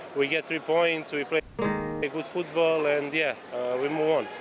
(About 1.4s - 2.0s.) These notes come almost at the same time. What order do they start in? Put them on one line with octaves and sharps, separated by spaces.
A#3 G#3 D#3